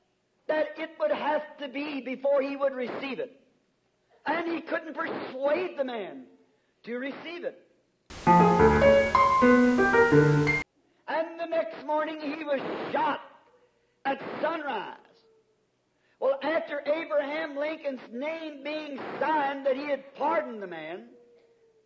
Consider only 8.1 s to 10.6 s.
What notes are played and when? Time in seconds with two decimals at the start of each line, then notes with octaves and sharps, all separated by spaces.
8.27 F3
8.40 G#4
8.59 D2
8.81 C#5
9.15 C6
9.42 B3
9.78 G4
9.93 A#4
10.12 D3
10.47 C7